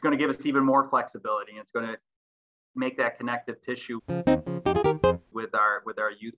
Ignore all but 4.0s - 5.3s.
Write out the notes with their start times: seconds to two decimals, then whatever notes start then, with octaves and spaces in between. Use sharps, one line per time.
4.08 C#3 F3
4.27 D#2 C4 D#4
4.46 C#3 F3
4.65 F2 D#4 G4
4.75 F4 G#4
4.84 D#3 G4 A#4
5.04 F2 G#4 C5